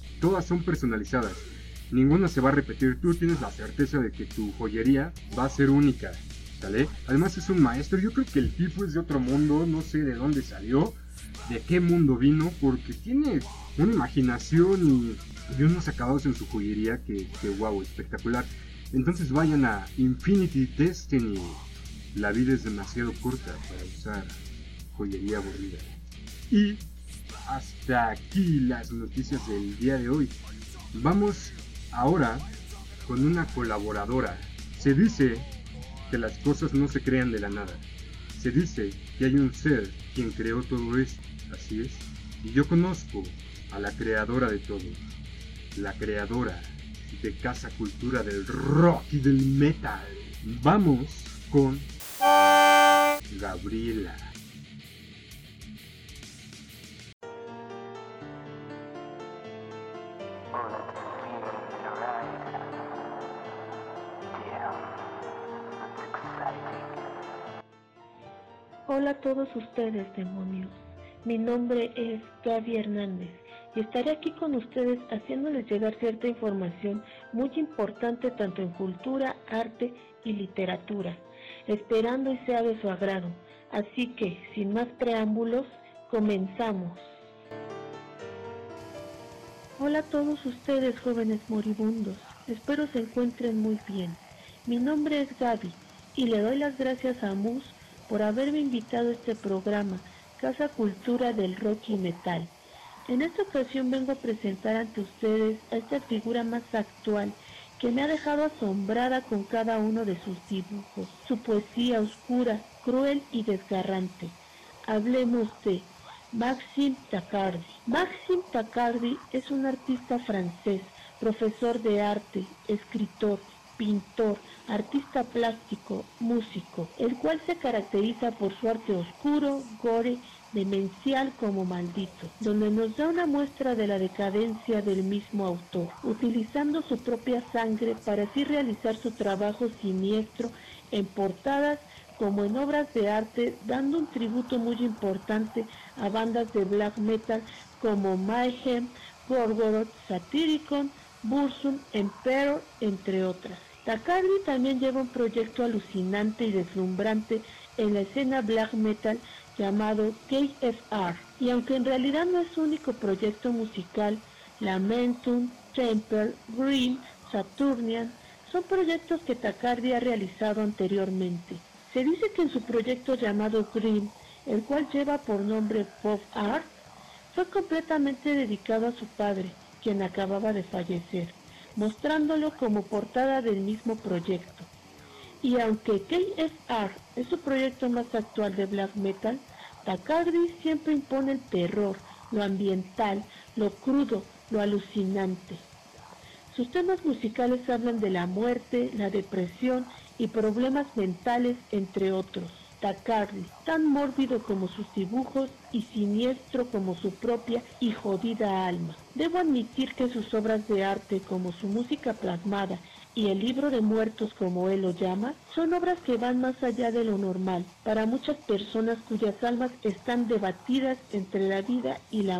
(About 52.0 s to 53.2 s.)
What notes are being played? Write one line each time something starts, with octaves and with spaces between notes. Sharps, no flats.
D4 G5